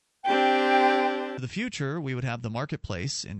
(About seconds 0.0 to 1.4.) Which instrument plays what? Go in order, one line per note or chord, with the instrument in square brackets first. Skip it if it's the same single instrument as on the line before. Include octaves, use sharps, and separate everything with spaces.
[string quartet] C4 D4 G4 [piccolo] G5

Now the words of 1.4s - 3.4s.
the future, we would have the marketplace, and